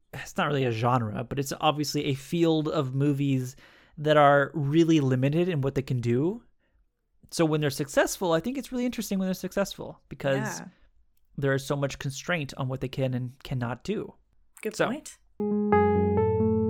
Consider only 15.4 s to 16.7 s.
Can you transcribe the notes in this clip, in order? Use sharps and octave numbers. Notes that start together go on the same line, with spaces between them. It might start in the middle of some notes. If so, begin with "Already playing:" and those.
Already playing: G#3 G#4
G#3
F#2 G#4
F#2
A2 A4
A3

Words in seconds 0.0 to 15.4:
it's not really a genre, but it's obviously a field of movies that are really limited in what they can do. So when they're successful, I think it's really interesting when they're successful because Yeah. there is so much constraint on what they can and cannot do. Good so- point.